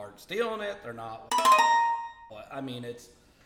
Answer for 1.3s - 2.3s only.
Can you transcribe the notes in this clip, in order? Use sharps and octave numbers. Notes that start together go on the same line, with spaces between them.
B5
E5
C6
D#5
A#5